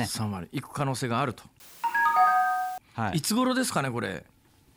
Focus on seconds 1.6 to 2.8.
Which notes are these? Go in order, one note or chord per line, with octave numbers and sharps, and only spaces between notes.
A#5
G#6
D#6
F#5
G6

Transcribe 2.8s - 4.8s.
はい、いつ頃ですかねこれ？